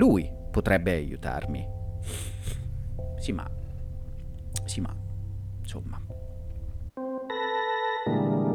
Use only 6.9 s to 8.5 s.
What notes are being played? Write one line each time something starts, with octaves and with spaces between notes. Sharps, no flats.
C4
A4 B4 A#6
A#2 D3 E3 G3 G#3 A#3